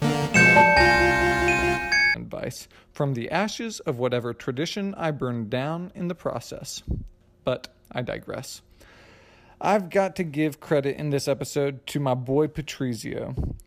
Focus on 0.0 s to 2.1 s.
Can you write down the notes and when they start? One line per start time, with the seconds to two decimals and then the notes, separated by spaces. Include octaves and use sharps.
0.02 D3 A#3
0.34 B2 F3 G#3 G6 C#7 E7
0.56 D5 A5
0.77 C2 F4 G#5 G6 A#6
1.48 D#7
1.92 G#6 C#7